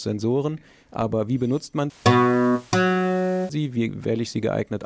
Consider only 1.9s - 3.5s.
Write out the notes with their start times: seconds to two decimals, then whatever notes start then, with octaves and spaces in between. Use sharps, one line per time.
2.06 B2 B3
2.73 F#3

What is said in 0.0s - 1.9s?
Sensoren, aber wie benutzt man